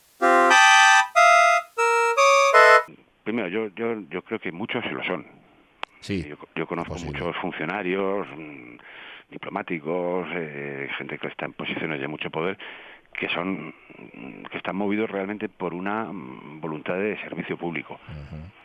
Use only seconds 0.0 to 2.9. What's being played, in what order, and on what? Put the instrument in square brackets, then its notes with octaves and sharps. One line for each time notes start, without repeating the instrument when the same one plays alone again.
[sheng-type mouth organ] C4 F4 G4
G5 A5 B5 D6 D#6 G6
E5 F5 D#6
A#4 E6
C#5 D6 D#6
A4 B4 D#5 E5 C6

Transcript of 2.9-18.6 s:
primero, yo, yo, yo creo que muchos se lo son. Sí, yo, conozco muchos funcionarios, mm, diplomáticos, eh, gente que está en posiciones de mucho poder que son que están movidos realmente por una mm, voluntad de servicio público.